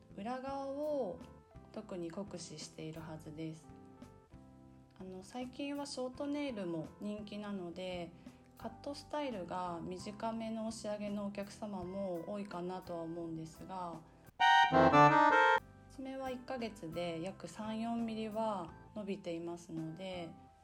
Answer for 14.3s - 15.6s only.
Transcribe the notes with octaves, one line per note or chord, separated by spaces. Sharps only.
F#5 G5 A#5
F2 D#3 E3 C4
D3 D4 D5 E6
D4 D#4
A4 A#4 C5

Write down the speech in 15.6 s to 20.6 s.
爪は1ヶ月で約 34mm は伸びていますので